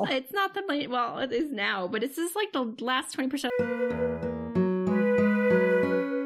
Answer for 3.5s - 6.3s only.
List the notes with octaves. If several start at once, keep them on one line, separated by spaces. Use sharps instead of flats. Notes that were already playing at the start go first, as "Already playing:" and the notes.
Already playing: B4
A#3
E2
A#3
F#3
G#3 B4
G#3
F#3
C#4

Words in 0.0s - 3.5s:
It's not the main, well, it is now, but it's just like the last 20%